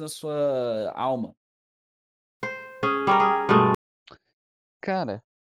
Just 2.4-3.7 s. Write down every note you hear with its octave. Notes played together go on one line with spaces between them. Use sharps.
C5
C#4 G#4
G3 C#4 A#4
G#4
G2 B2 G#3 A3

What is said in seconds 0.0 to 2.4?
na sua alma.